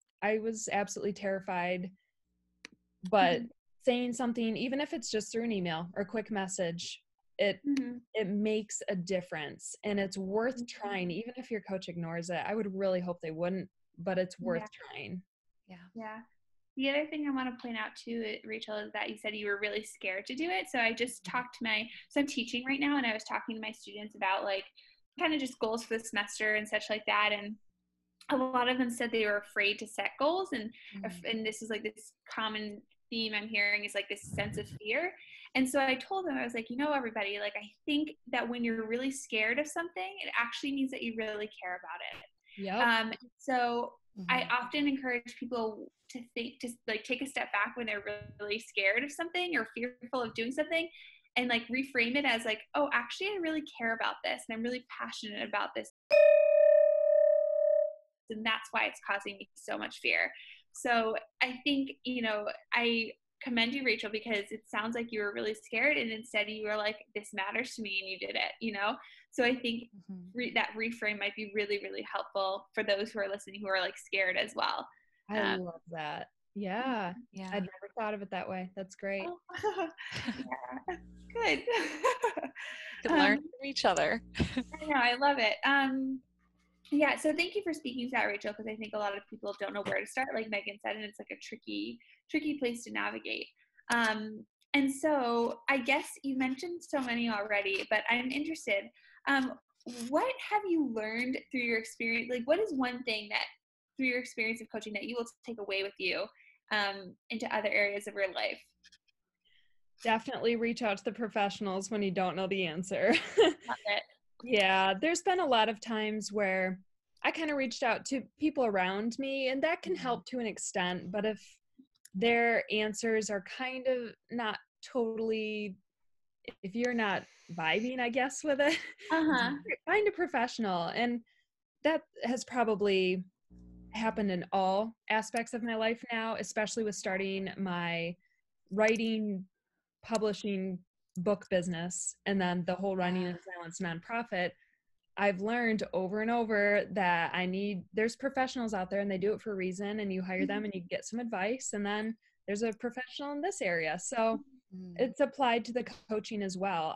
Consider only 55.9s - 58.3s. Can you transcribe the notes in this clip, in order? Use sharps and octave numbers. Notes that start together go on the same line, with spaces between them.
D5 D#5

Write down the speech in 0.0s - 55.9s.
I was absolutely terrified. But mm-hmm. saying something, even if it's just through an email or a quick message, it mm-hmm. it makes a difference and it's worth mm-hmm. trying even if your coach ignores it i would really hope they wouldn't but it's worth yeah. trying yeah yeah the other thing i want to point out too rachel is that you said you were really scared to do it so i just mm-hmm. talked to my so i'm teaching right now and i was talking to my students about like kind of just goals for the semester and such like that and a lot of them said they were afraid to set goals and mm-hmm. and this is like this common theme I'm hearing is like this sense of fear. And so I told them, I was like, you know, everybody, like, I think that when you're really scared of something, it actually means that you really care about it. Yeah. Um, so mm-hmm. I often encourage people to think, to like take a step back when they're really scared of something or fearful of doing something and like reframe it as like, oh, actually, I really care about this and I'm really passionate about this.